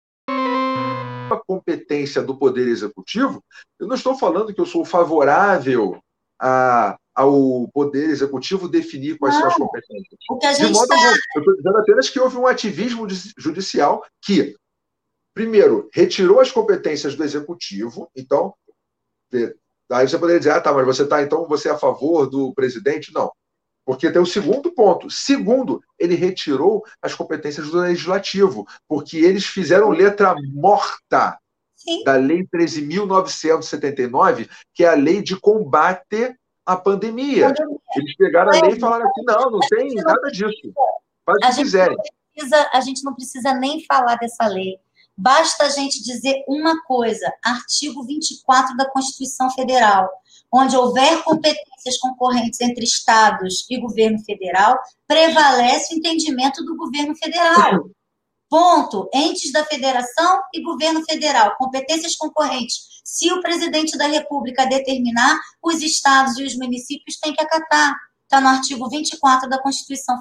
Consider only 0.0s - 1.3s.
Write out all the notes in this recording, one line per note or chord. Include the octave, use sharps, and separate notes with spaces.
C4 C#5
C5
B4
C5
B2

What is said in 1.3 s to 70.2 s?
a competência do Poder Executivo. Eu não estou falando que eu sou favorável a, ao Poder Executivo definir quais não, são as competências. O que a gente De modo tá... Eu estou dizendo apenas que houve um ativismo judicial que, primeiro, retirou as competências do Executivo. Então, aí você poderia dizer, ah, tá, mas você está, então, você é a favor do presidente? Não. Porque tem o segundo ponto. Segundo, ele retirou as competências do legislativo, porque eles fizeram letra morta Sim. da Lei 13.979, que é a lei de combate à pandemia. Eles pegaram a lei e falaram assim: não, não tem nada disso. Faz o que quiserem. a gente não precisa nem falar dessa lei. Basta a gente dizer uma coisa: artigo 24 da Constituição Federal. Onde houver competências concorrentes entre estados e governo federal, prevalece o entendimento do governo federal. Ponto. Entes da federação e governo federal, competências concorrentes. Se o presidente da República determinar, os estados e os municípios têm que acatar. Está no artigo 24 da Constituição